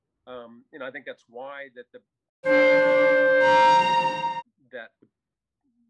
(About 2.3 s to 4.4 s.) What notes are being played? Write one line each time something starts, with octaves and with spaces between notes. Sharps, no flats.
D4 C5
A#5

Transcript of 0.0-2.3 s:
um, and I think that's why that the